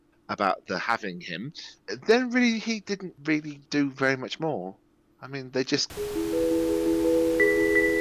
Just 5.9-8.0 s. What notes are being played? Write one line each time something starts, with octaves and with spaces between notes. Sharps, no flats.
G#4
E4
B4
E4
G#4
E4
B4
E4
G#4 B6
E4
B4 B6